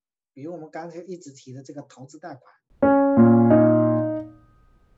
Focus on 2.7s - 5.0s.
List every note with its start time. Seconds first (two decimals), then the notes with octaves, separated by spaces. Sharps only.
2.82 C#4
3.17 A#2
3.50 D#4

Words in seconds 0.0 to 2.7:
比如我们刚才一直提的这个投资贷款，